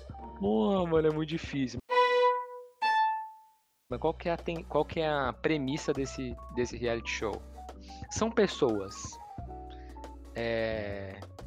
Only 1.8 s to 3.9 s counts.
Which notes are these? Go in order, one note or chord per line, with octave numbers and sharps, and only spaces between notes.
B4
A5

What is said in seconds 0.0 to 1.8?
Pô, mano, é muito difícil.